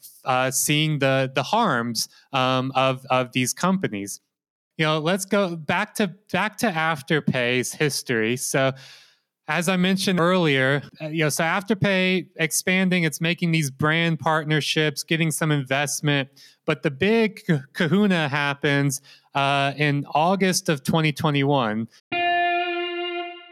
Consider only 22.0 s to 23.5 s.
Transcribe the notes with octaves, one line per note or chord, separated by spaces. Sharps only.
F4